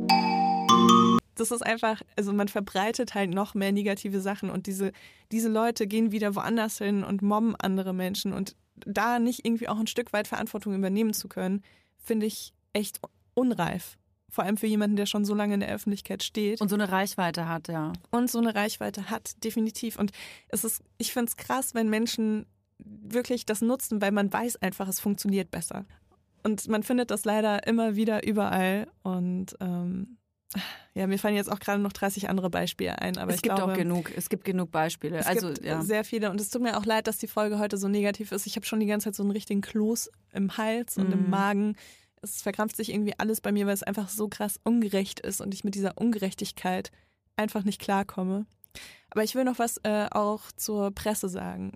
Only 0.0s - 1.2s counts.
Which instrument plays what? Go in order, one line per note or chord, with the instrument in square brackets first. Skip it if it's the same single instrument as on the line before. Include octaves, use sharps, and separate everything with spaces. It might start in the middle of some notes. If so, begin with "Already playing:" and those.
Already playing: [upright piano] F#3 A#3 D#4 F#4
[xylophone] G5 A5
[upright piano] A#2 F#3 A#3 [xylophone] C6 D6
[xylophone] C#6 D#6